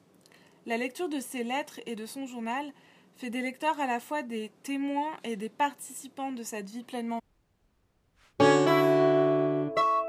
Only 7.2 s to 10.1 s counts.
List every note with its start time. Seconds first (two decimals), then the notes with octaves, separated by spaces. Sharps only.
8.40 D3 C#4 F#4
8.66 E4
9.77 E5 C#6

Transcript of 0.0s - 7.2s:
La lecture de ses lettres et de son journal fait des lecteurs à la fois des témoins et des participants de cette vie pleinement